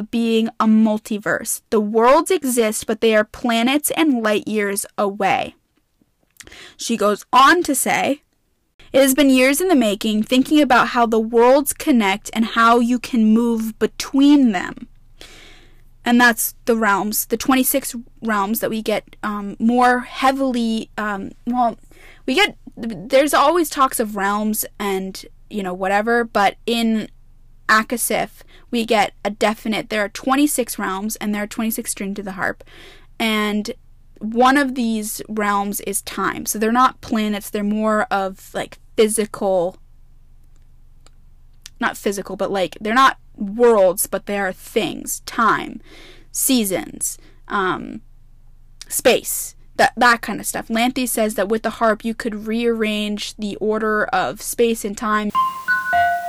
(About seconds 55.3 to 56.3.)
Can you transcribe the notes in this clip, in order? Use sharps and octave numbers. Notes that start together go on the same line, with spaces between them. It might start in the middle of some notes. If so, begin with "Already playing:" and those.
C6
F#6
F5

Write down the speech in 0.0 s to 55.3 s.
a being a multiverse. The worlds exist, but they are planets and light years away. She goes on to say, It has been years in the making, thinking about how the worlds connect and how you can move between them. And that's the realms, the 26 realms that we get um, more heavily. Um, well, we get, there's always talks of realms and, you know, whatever, but in ACOSF, we get a definite, there are 26 realms and there are 26 strings to the harp. And one of these realms is time. So they're not planets, they're more of like physical not physical, but like they're not worlds, but they are things, time, seasons, um, space, that that kind of stuff. Lanthys says that with the harp you could rearrange the order of space and time.